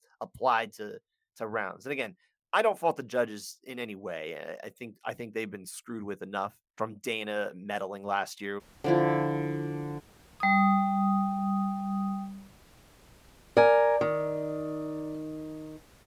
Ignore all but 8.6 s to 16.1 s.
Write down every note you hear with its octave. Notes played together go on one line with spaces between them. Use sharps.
D3 F3 E4
G3 D#6
A#4 D5 G#5
D#3